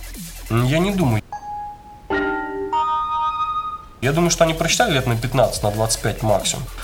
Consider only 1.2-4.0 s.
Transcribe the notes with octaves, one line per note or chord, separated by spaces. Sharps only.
G#5
D4 D#4 G4 A5 F6 A#6
A#5 D#6